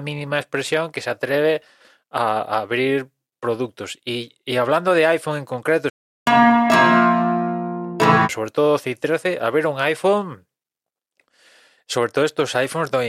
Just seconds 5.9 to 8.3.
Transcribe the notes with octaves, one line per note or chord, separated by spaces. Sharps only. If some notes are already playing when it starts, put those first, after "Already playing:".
A#3
F3 A#3 E5
A2 E3 A3